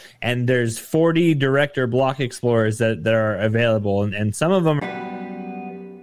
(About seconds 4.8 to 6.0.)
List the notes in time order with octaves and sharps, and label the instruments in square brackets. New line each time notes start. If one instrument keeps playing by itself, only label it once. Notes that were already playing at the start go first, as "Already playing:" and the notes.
[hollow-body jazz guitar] F#2 G3 B3 B4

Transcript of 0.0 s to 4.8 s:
and there's 40 director block explorers that, that are available and, and some of them